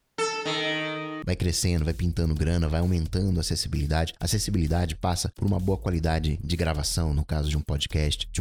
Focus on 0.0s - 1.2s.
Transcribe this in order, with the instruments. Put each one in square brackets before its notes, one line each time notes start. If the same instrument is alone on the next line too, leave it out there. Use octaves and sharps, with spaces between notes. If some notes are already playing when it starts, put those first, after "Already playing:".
[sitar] A4
D#3